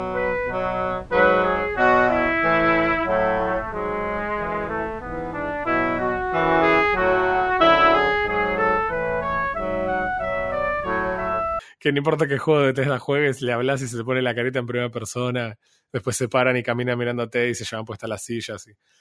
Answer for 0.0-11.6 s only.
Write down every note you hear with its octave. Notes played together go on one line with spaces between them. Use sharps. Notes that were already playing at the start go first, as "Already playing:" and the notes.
Already playing: B2 F#3
B4
B2 F#3
G#2 F#3 B4
G#4
B2 F#3 F#4
E4
A2 E3
A2 F#3 E4
A3
G#2 F#3 G#3
F#2 E3
A3
G#2 E3 B3
D4
B2 F#3 E4
F#4
F#2 E3
G#4
A2 F#3 F#4
F#2 D3 F#3 E4
G#4
G#2 F#3 G#4
A4
A2 E3 B4
C#5
G#2 F#3 E5
F#5
B2 F#3 E5
D5
A2 F#3 C#5
E5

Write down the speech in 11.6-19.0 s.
que no importa qué juego de Tesla juegues, le hablas y se te pone la carita en primera persona, después se paran y caminan mirándote y se llevan puestas las sillas y,